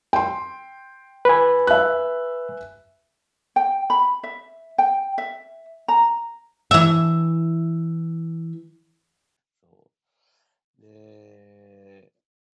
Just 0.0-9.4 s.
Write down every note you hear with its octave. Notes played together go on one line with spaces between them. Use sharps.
G5 C6
B4 G#5
E5 F#6
G5
B5
E5
G5
E5
A#5
E3 E5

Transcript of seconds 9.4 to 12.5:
そう。で、